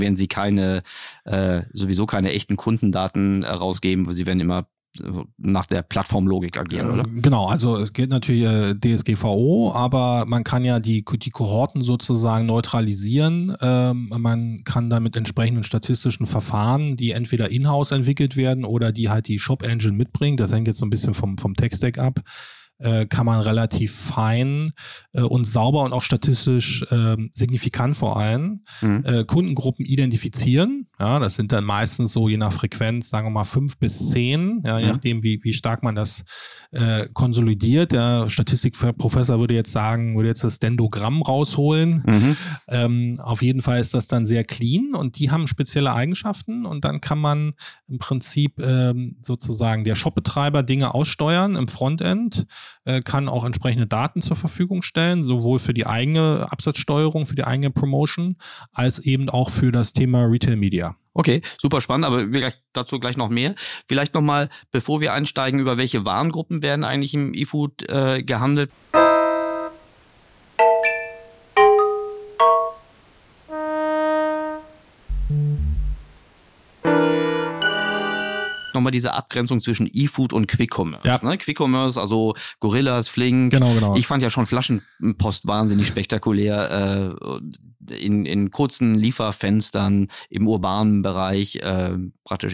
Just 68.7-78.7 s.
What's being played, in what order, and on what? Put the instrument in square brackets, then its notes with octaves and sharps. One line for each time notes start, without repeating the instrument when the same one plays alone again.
[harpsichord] D#4 E4 C5 G#5
[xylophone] A#4 E5 A5
A6 D7 E7
G#4 G5 C6 A#6
D#6
A#4 E5 A#5 C#6
[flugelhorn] D#4
[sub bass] F#1
D3
D2
G1
[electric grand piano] E3 D4 [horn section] A#4 B4
[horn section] G#3 G4 [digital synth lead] F#6